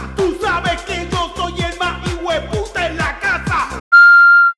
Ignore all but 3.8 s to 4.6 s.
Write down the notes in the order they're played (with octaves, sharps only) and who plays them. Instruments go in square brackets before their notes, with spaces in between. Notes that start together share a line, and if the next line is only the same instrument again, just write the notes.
[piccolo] F6